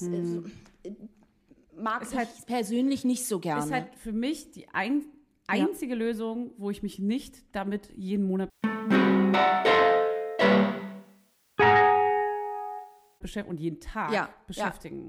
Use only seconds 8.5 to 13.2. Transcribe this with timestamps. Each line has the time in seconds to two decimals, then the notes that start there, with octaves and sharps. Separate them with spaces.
8.64 A3
8.90 G3 C4 E4 F#4 G#4
9.34 D5 E5 F#5 A#5
9.65 A4 C5 D#5 F5 G#5 C6
10.39 G3 A#3 B4 C#5 E5
11.59 G#4 F#5 A#5